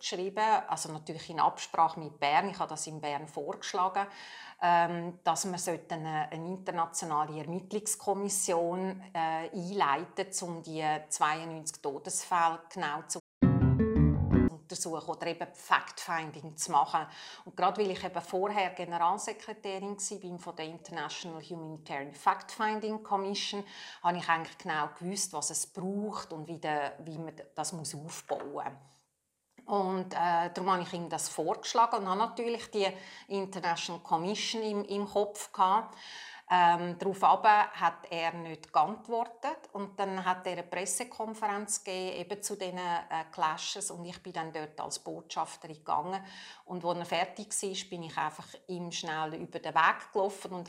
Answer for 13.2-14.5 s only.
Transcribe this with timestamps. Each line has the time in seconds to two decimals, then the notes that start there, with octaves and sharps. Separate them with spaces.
13.42 A#2 C#3 F#3 C4
13.61 E2 A2 C3
13.79 A3
13.96 D#2 D3
14.14 F#1
14.31 B1 F#2 B2